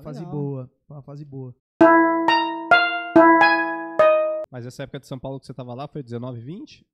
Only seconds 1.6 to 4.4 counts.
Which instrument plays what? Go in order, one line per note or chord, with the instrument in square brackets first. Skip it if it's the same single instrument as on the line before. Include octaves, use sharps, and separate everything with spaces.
[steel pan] E4
A#5
F5
E4
G#5
D#5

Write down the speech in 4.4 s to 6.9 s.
Mas essa época de São Paulo que você tava lá foi 19, 20?